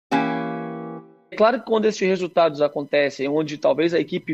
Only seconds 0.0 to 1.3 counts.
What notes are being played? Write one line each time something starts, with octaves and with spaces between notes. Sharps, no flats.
E3 A#3 C#4 G4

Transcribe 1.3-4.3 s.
claro que quando esses resultados acontecem, onde talvez a equipe